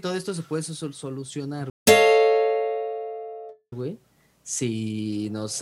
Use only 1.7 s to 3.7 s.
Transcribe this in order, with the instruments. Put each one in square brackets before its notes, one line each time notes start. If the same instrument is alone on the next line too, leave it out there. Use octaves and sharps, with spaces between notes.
[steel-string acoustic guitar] A4 C#5 D#5 F5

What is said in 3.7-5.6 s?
güey? Si nos